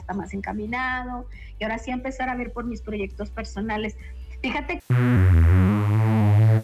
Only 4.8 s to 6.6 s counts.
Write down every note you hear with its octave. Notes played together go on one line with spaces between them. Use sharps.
B2
F#2
E2
F#2
G#2
A2
G#2
A2